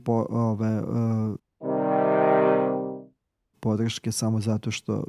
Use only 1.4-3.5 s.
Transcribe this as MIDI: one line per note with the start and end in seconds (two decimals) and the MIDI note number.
1.64 3.04 48
1.64 3.04 51
1.64 3.04 55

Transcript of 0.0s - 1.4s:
po, ove, uh,